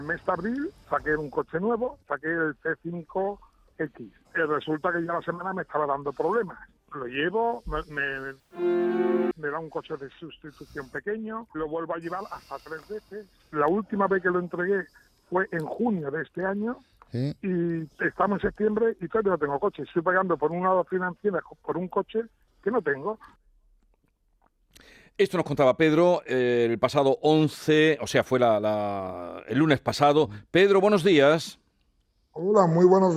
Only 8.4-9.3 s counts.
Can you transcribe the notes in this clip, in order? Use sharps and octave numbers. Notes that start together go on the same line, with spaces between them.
F3 A3 C4 F4
F#4